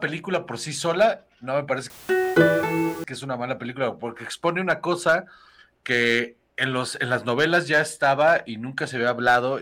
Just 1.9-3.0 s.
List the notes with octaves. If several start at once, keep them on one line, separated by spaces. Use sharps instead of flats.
F#4
E3 B4 D5
A4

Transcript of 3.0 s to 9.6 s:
que es una mala película, porque expone una cosa que en, los, en las novelas ya estaba y nunca se había hablado